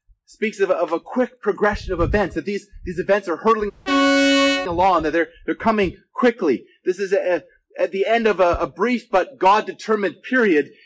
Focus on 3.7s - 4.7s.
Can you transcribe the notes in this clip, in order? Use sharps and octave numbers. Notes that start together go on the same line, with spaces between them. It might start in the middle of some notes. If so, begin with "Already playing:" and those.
C#4 F#4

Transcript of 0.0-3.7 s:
speaks of a, of a quick progression of events, that these, these events are hurtling